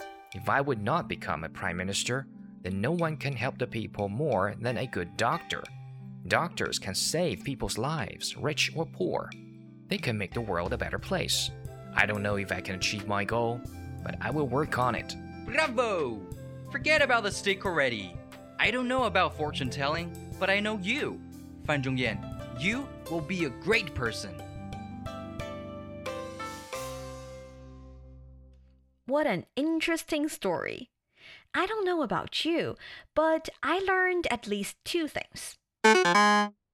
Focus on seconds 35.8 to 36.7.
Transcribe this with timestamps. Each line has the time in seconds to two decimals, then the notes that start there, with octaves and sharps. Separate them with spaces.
35.85 A3
35.95 F#4
36.05 F3
36.15 G#3